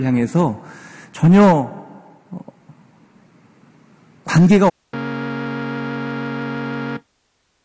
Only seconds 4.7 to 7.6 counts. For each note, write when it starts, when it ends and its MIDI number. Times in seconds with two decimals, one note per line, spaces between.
4.93 6.96 49
4.93 6.96 58